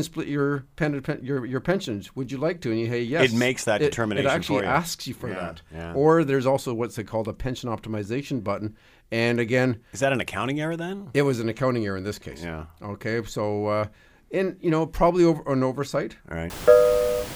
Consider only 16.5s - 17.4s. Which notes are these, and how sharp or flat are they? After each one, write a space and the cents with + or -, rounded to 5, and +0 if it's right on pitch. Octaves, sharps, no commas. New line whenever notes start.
B4 +0 D5 +40 D#6 +0